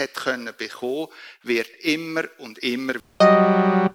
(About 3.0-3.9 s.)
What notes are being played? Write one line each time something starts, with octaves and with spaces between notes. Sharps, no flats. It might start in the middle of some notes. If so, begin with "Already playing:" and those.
F#3 G3 D#5